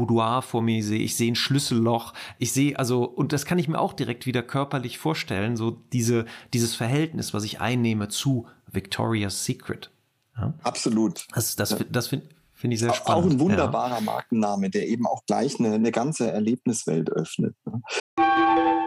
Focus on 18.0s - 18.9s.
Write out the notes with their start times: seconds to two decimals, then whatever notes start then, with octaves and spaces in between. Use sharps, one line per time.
18.18 E4 G5
18.37 E4
18.47 A5
18.55 B4 G5
18.64 A5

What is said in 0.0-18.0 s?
Boudoir vor mir, sehe ich sehe ein Schlüsselloch. Ich sehe also und das kann ich mir auch direkt wieder körperlich vorstellen. So diese dieses Verhältnis, was ich einnehme zu Victoria's Secret. Ja? Absolut. Das das das finde Finde ich sehr spannend. Auch ein wunderbarer ja. Markenname, der eben auch gleich eine, eine ganze Erlebniswelt öffnet. Ne?